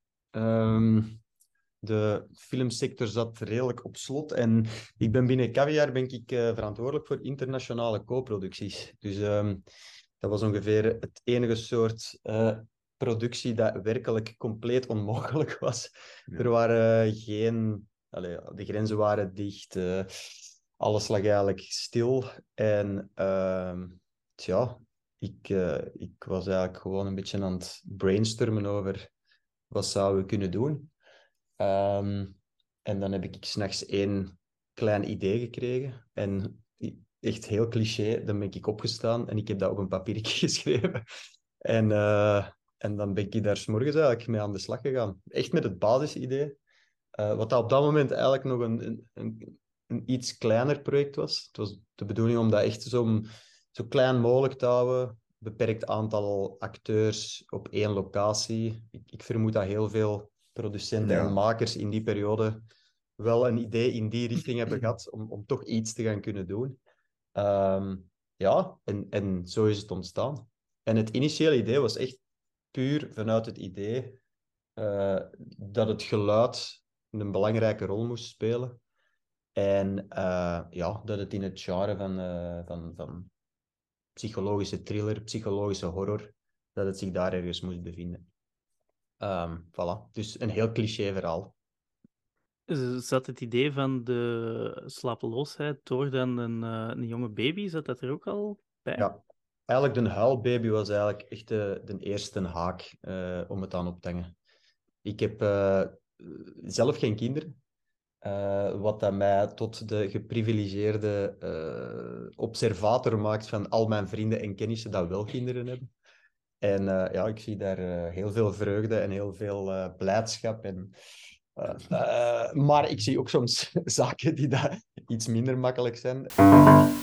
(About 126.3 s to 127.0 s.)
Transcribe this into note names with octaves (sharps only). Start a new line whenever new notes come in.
G2
G1
G1